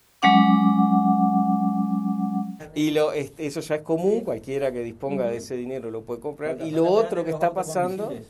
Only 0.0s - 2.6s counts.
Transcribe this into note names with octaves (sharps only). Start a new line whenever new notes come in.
F#3 G#3 C#4 F#5 D6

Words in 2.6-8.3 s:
y lo, este, eso ya es común, cualquiera que disponga de ese dinero lo puede comprar. y lo otro que está pasando,